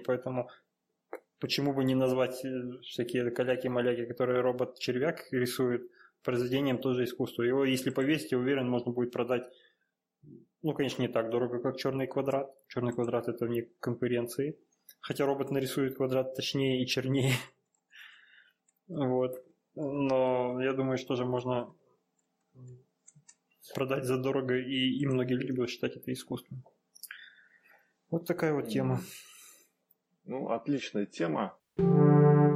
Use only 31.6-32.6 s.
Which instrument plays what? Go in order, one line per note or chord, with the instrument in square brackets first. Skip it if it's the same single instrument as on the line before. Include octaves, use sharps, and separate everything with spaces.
[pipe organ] D3 [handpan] F3 G4